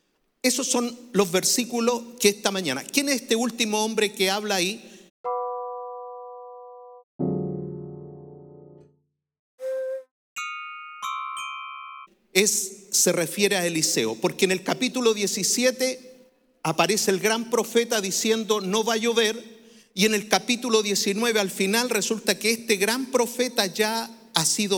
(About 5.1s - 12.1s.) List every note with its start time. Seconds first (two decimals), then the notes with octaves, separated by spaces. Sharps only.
5.24 B4 F#5 B5 D6
7.19 F2 D3 F3 F#3 G#3
9.60 C5
10.36 D#6 F6 C#7 D#7 F7
11.03 C6 C#6 D#6 E6 D7
11.37 D7 D#7 G7